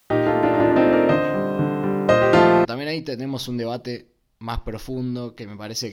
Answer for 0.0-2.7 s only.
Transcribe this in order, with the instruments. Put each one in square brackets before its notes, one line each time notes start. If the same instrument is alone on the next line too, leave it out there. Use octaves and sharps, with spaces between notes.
[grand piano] A#2 D#4 G4
F4 A4
A3
D4 F4
D#4
A#2 D4 F4
D4
C4 D#4
A3
A#4 D5
D3 C5 D#5
G3
D3
G3
A#2 C5 D#5
G4
F3 A3 F4 A4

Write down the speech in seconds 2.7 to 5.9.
también ahí tenemos un debate más profundo que me parece